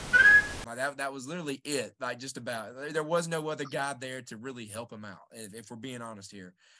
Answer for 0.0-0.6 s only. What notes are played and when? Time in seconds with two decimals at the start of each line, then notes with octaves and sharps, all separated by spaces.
0.13 F#6
0.18 G6
0.23 G#6